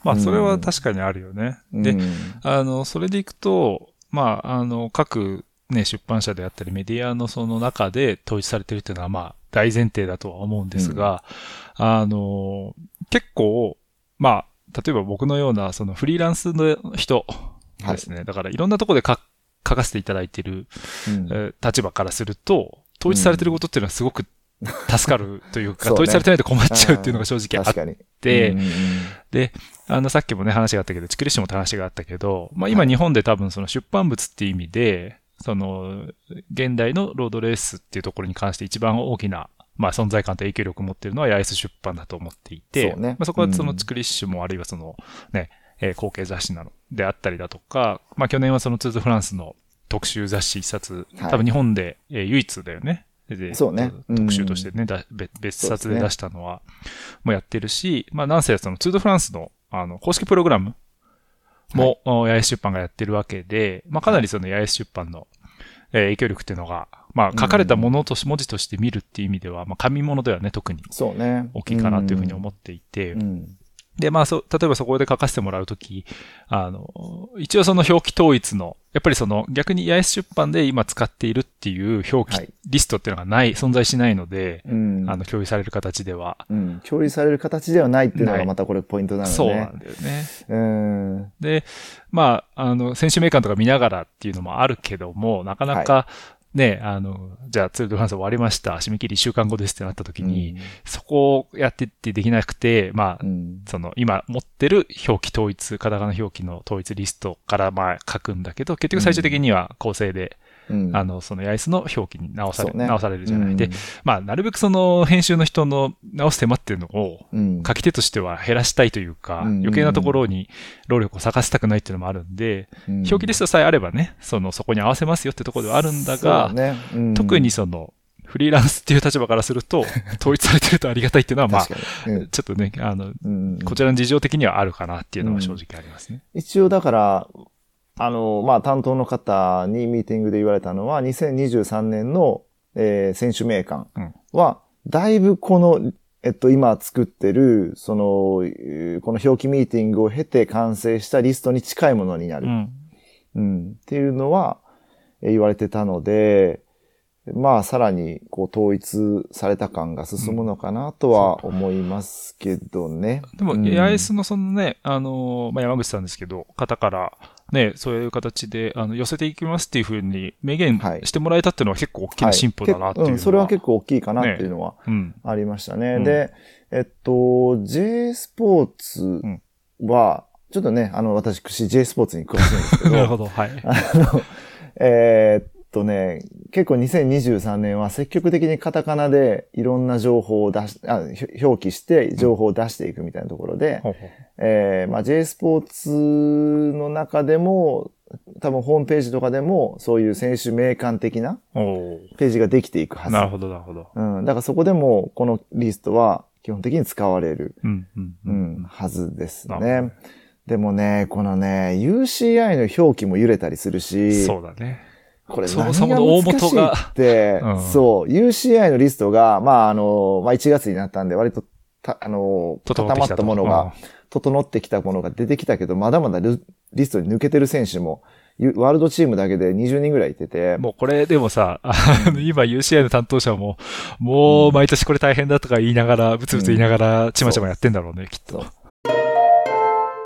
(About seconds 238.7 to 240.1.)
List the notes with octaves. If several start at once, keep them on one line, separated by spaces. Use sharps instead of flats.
A#4 D#5
F5
A4 C5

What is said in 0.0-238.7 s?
まあ、それは確かにあるよね。で、うんあの、それでいくと、まあ、あの、各ね、出版社であったりメディアのその中で統一されてるっていうのは、まあ、大前提だとは思うんですが、あの、結構、まあ、例えば僕のような、そのフリーランスの人ですね。だから、いろんなところで書書かせていただいている、うんえー立場からすると、統一されてることっていうのはすごく助かるというか、 そうね。統一されてないと困っちゃうっていうのが正直あっ。て、うんうんうんで、あの、さっきもね、話があったけど、チクリッシュも話があったけど、まあ今はい。日本で多分その出版物っていう意味で、その、現代のロードレースっていうところに関して一番大きな、まあ存在感と影響力を持っているのは八重洲出版だと思っていて、そうね。まあそこはそのうん。チクリッシュもあるいはその、ね、えー後継雑誌なのであったりだとか、まあ去年はそのツーズフランスの特集雑誌一冊、はい。多分日本で、えー唯一だよね。でそうね。うん。特集としてね、だ別別冊で出したのは、もやってるし、まあなんせそのツードフランスの、あの、公式プログラムも、お八重洲出版がやってるわけで、まあかなりその八重洲出版の、えー影響力っていうのが、まあ書かれたものとし、文字として見るっていう意味では、まあ紙物ではね、特にそうね。大きいかなというふうに思っていて、うん。で、まあ、そう、例えばそこで書かせてもらうとき、あの、一応その表記統一の、やっぱりその逆に八重洲出版で今使っているっていう表記はいリストっていうのがない、存在しないので、うん。あの、共有される形では。うん。共有される形ではないっていうのがまたこれポイントなのね。そうなんだよね。うん。で、まあ、あの、選手名鑑とか見ながらっていうのもあるけども、なかなか、ね、あの、じゃあツールドフランス終わりました。締め切り1週間後ですってなった時に、そこをやってってできなくて、まあ、うん。その今持ってる表記統一、カタカナ表記の統一リストからまあ書くんだけど、結局最終的には構成で、うん。あの、その八重洲の表記に直され、ね。直されるじゃない。うん。で、まあ、なるべくその編集の人の直す手間っていうのを、うん。書き手としては減らしたいというか、うん。余計なところに労力を割かせたくないっていうのもあるんで、うん。表記リストさえあればね、その、そこに合わせますよってところではあるんだが、ね。うん。特にその、フリーランスっていう立場からすると、統一されてるとありがたいっていうのは、まあ、うん。ちょっとね、あの、うん。こちらの事情的にはあるかなっていうのは正直ありますね。一応だから、あの、まあ、担当の方にミーティングで言われたのは、2023年の、えー選手名鑑は、だいぶこの、えっと、今作ってる、その、えーこの表記ミーティングを経て完成したリストに近いものになる。うん。うん。っていうのは、えー言われてたので、まあ、さらに、こう、統一された感が進むのかなとは思いますけどね。でも、うん AIS のそのね、あの、まあ、山口さんですけど、方から、ね、そういう形で、あの、寄せていきますっていうふうに明言はいしてもらえたっていうのは結構大きな進歩だなっていうのは、はいけうん、それは結構大きいかなっていうのはうん。ありましたね。うんで、えっと、J スポーツ は、ちょっとね、あの、私、J スポーツに詳しいんですけど、 なるほど、はい。あの、えーっとね、結構2023年は積極的にカタカナでいろんな情報を出し、あひ表記して情報を出していくみたいなところで、ほうほうえーまあ J スポーツの中でも、多分ホームページとかでもそういう選手名鑑的なページができていくはず。なるほど、なるほど。うん。だからそこでもこのリストは基本的に使われる、うん、うん、ううんん。はずですね。でもね、このね、UCI の表記も揺れたりするし、そうだね。これそも何がそもの大難しい元がって、うん。そう、UCI のリストが、まあ、あの、まあ、1月になったんで、割と、た、あの、固まったものが、整ってきたものが出てきたけど、まだまだルリストに抜けてる選手も、ゆワールドチームだけで20人ぐらいいてて。うん、もうこれでもさ、あ の今 UCI の担当者も、もう毎年これ大変だとか言いながら、ブツブツ言いながら、ちまちまやってんだろうね、きっと。